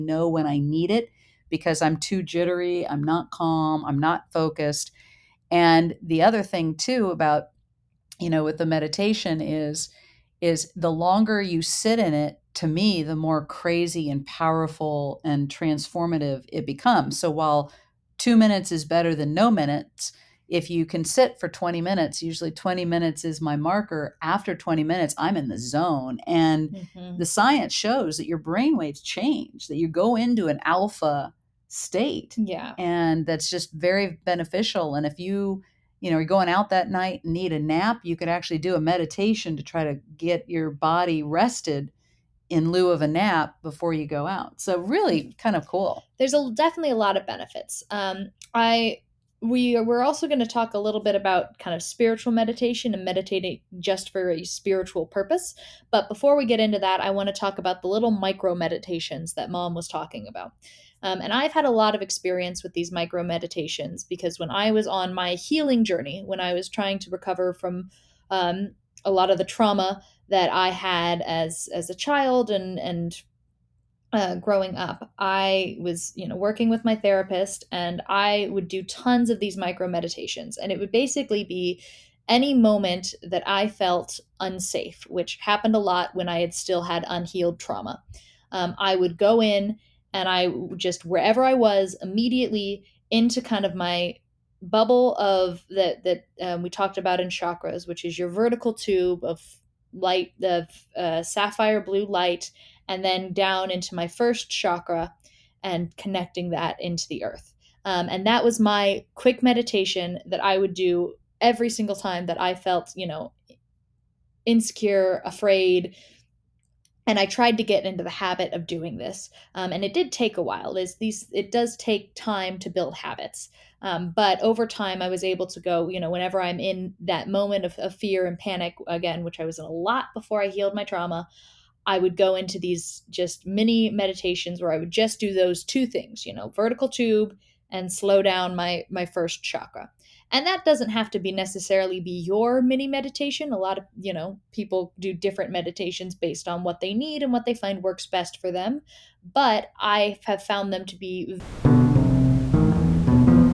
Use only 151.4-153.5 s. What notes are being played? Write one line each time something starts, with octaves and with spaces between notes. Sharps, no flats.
B2 D3
A#1 C3
A1 D#3
E2
D#2 B2
E2 E3 F3 B3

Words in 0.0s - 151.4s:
know when I need it, because I'm too jittery, I'm not calm, I'm not focused. And the other thing too about you know with the meditation is is the longer you sit in it to me the more crazy and powerful and transformative it becomes. So while 2 minutes is better than no minutes, if you can sit for 20 minutes, usually 20 minutes is my marker. After 20 minutes, I'm in the zone. And mm-hmm. the science shows that your brain waves change, that you go into an alpha state. Yeah. And that's just very beneficial. And if you, you know, you're going out that night and need a nap, you could actually do a meditation to try to get your body rested in lieu of a nap before you go out. So really kind of cool. There's a, definitely a lot of benefits. Um, I we we're also going to talk a little bit about kind of spiritual meditation and meditating just for a spiritual purpose. But before we get into that, I want to talk about the little micro meditations that mom was talking about. Um, and I've had a lot of experience with these micro meditations because when I was on my healing journey, when I was trying to recover from um, a lot of the trauma that I had as as a child and and uh, growing up, I was you know working with my therapist, and I would do tons of these micro meditations, and it would basically be any moment that I felt unsafe, which happened a lot when I had still had unhealed trauma. Um, I would go in and I just wherever I was immediately into kind of my bubble of that that um, we talked about in chakras, which is your vertical tube of light, of uh, sapphire blue light, and then down into my first chakra and connecting that into the earth. Um, and that was my quick meditation that I would do every single time that I felt, you know, insecure, afraid, and I tried to get into the habit of doing this, um, and it did take a while. Is these it does take time to build habits, um, but over time I was able to go. You know, whenever I'm in that moment of, of fear and panic again, which I was in a lot before I healed my trauma, I would go into these just mini meditations where I would just do those two things. You know, vertical tube and slow down my my first chakra and that doesn't have to be necessarily be your mini meditation a lot of you know people do different meditations based on what they need and what they find works best for them but i have found them to be